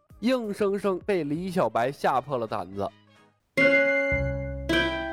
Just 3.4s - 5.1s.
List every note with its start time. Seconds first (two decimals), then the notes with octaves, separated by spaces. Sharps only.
3.57 C#4 F#6 C7
4.12 C2
4.69 E4 G5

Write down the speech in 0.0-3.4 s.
硬生生被李小白吓破了胆子。